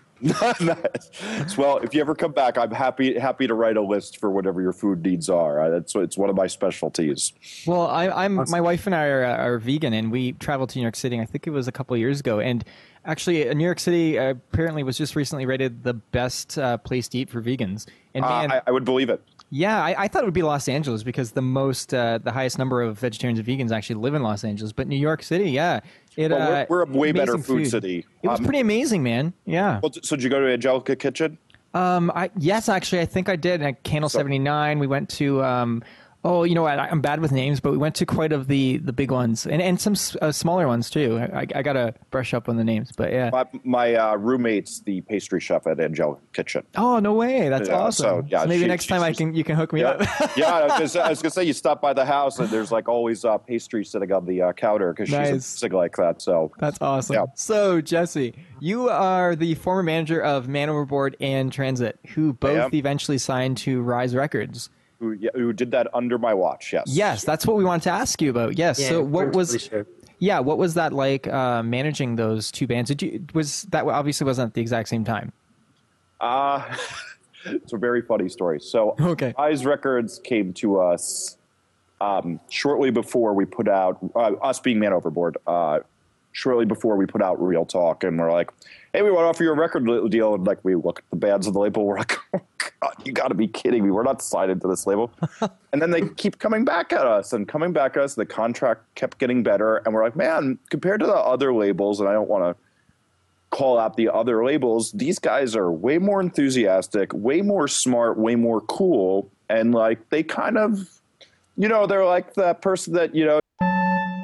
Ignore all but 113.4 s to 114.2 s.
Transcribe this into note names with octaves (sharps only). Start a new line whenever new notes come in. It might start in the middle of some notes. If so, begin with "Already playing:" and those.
F#3 A5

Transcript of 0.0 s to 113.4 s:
Nice. well, if you ever come back, I'm happy happy to write a list for whatever your food needs are. Uh, That's it's one of my specialties. Well, I, I'm my wife and I are, uh, are vegan, and we traveled to New York City. I think it was a couple of years ago, and actually, uh, New York City uh, apparently was just recently rated the best uh, place to eat for vegans. And Uh, I, I would believe it. Yeah, I, I thought it would be Los Angeles because the most, uh, the highest number of vegetarians and vegans actually live in Los Angeles. But New York City, yeah, it, Well, uh, we're- we're a way better amazing food city. It was Um, pretty amazing, man. Yeah. Well, so did you go to Angelica Kitchen? Um, I yes, actually, I think I did. At Candle So- seventy nine, we went to. Um, oh, you know what? I, I'm bad with names, but we went to quite of the the big ones and and some uh, smaller ones too. I, I, I gotta brush up on the names, but yeah. My, my uh, roommate's the pastry chef at Angelica Kitchen. Oh no way! That's Yeah, awesome. so, yeah, maybe she- next time I can you can hook me Yeah, up. yeah. I was, gonna, I was gonna say you stop by the house and there's like always uh, pastry sitting on the uh, counter because Nice. she's amazing like that. So That's awesome. Yeah. So Jesse, you are the former manager of Man Overboard and Transit, who both eventually signed to Rise Records. Who, who did that under my watch? Yes. Yes, that's what we wanted to ask you about. Yes. Yeah, so what was sure. Yeah, what was that like uh, managing those two bands? Did you was that obviously wasn't at the exact same time? Uh, it's a very funny story. So, Okay. Rise Records came to us um, shortly before we put out, uh, us being Man Overboard, uh, shortly before we put out Real Talk. And we're like, hey, we want to offer you a record deal. And like, we look at the bands on the label, we're like, God, you got to be kidding me. We're not signed to this label. and then they keep coming back at us and coming back at us. The contract kept getting better. And we're like, man, compared to the other labels, and I don't want to call out the other labels, these guys are way more enthusiastic, way more smart, way more cool, and like they kind of, you know, they're like that person that you know.